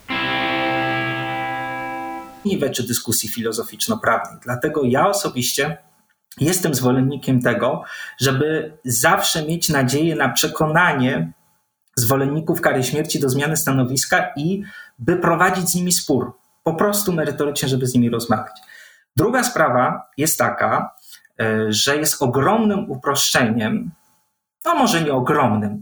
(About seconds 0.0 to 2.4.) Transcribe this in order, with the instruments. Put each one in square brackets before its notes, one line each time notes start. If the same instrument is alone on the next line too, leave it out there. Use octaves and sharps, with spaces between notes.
[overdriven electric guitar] C4 E4